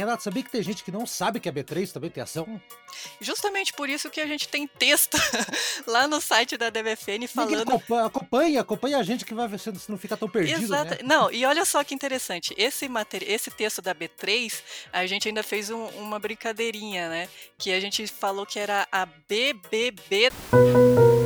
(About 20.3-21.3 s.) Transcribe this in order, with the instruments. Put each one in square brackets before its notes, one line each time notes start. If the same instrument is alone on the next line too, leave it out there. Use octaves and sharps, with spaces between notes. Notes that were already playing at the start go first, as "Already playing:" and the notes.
[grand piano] B2 B4
B3 B4
B2 A#4